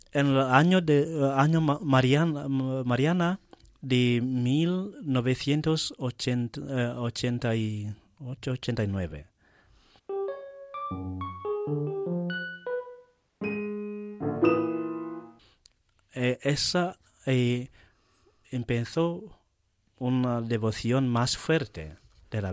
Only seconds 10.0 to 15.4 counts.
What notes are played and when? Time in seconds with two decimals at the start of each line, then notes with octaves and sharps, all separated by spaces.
10.09 G4
10.28 C#5
10.74 D6
10.91 F#2
11.21 C#6
11.45 G#4
11.67 D3
11.87 G4
12.06 F3
12.30 F#6
12.67 B4
13.41 G#3 D#7
14.20 A#1 D3
14.41 A#2 E3 B4 D#6 E7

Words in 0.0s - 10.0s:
en el año de eh, año ma- Mariana, de 1988-89.